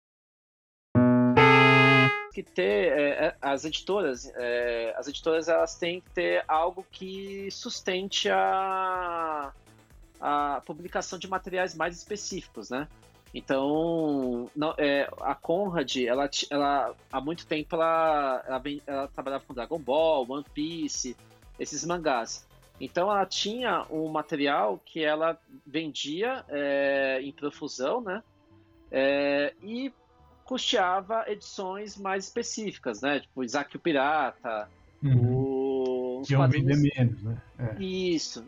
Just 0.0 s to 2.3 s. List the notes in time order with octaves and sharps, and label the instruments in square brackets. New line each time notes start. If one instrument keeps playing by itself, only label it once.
[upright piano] B2
[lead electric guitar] C3 [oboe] G#4 [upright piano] A4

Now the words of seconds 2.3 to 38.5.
que ter é, é, as editoras, é, as editoras elas têm que ter algo que sustente a, a publicação de materiais mais específicos, né? Então, não, é, a Conrad, ela, ela há muito tempo ela, ela, ela, trabalhava com Dragon Ball, One Piece, esses mangás. Então, ela tinha um material que ela vendia é, em profusão, né? É, e custeava edições mais específicas, né? Tipo Isaac o Pirata, uhum. o... Que iam vender menos, né? É. Isso,